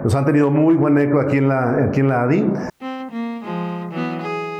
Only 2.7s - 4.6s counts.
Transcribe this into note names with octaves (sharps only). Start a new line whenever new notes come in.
C4
A#3
F3 G#3
E3 F#3 B3
G#4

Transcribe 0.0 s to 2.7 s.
Nos han tenido muy buen eco aquí en la, aquí en la ADI.